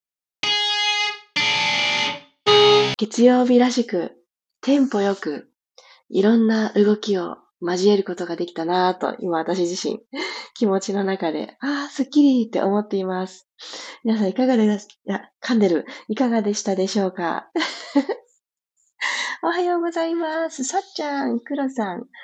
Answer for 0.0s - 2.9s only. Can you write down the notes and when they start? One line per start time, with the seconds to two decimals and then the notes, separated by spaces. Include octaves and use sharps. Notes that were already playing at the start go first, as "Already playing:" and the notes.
0.44 G#4
1.37 D4 G#4
2.47 C2 G#4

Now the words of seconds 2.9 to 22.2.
月曜日らしくテンポよく、いろんな動きを交えることができたなぁと、今私自身、気持ちの中で、ああ、すっきりって思っています。皆さんいかがで、いや、噛んでる。いかがでしたでしょうか？おはようございます。さっちゃん、くろさん、